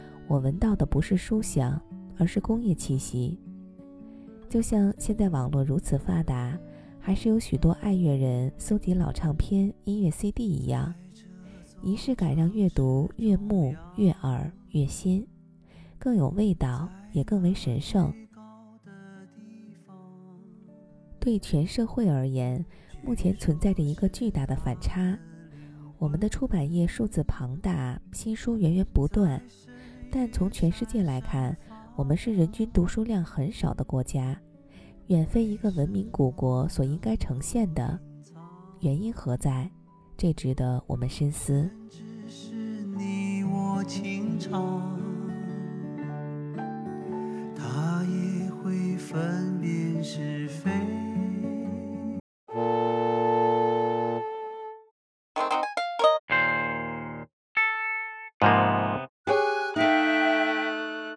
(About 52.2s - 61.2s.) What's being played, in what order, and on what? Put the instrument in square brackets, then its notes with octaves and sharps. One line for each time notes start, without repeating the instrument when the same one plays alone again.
[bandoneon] A#2 [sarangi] A4
[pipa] D#3 G#3 A3 C4
C4 D#4 F#4
G#5
F5
A#4 C#5 D#5
[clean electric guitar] D#2 A#2 C5
A4
[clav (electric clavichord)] G#2 F3 A#3 [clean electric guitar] C3 B3
[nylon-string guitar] G4 G#4 C#5 [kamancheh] G#5 [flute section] F#6
[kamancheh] A3 F#6 [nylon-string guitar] D#4 F5 [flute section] E5 G5